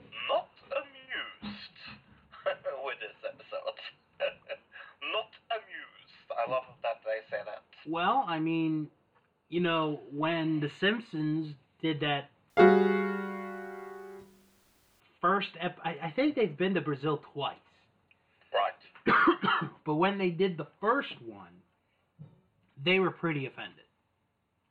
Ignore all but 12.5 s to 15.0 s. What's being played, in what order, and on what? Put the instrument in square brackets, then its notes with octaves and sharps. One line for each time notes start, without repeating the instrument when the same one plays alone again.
[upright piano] G3 F#4 G#4 F5